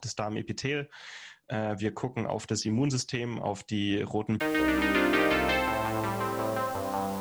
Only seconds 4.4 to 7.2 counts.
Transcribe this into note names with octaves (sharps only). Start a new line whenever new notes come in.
D#3 D#4
D#4
C2
D4
G3 D#4
C3 D4 F4
D#3 D#4 G4
C2 F4 A4
C4 A4 C5
A2
A2
G3
C4
A2
C4
G2
G2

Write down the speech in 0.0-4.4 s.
das Darmepithel. Äh, wir gucken auf das Immunsystem, auf die roten